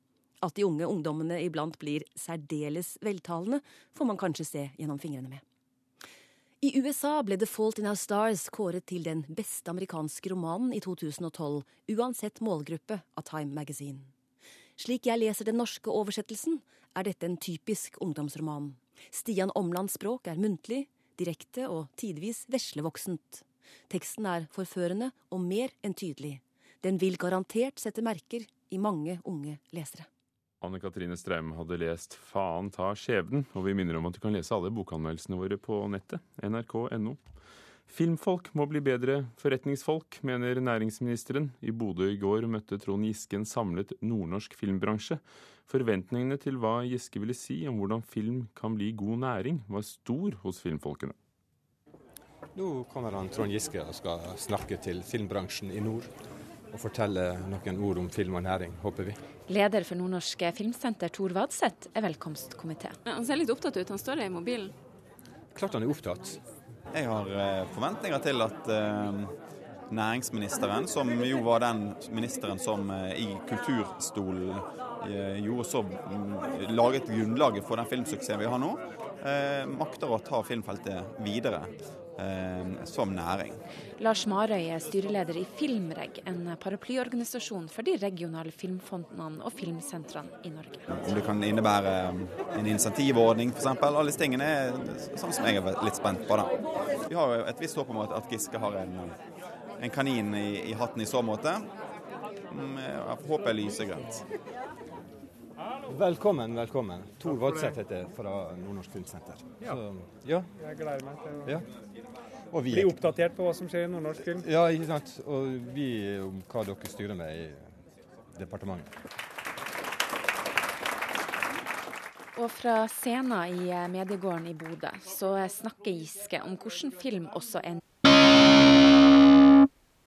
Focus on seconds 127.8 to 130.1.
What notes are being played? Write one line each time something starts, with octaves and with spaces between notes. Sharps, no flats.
C#4 D#5